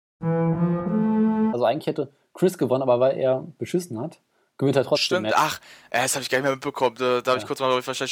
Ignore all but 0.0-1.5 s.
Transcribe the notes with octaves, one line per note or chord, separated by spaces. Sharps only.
E3
F3
A3